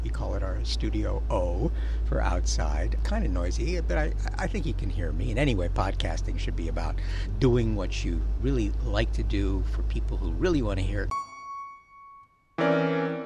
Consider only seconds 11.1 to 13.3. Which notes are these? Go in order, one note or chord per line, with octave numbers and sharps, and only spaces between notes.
C#6
E3 C4 C#4 A#4 D5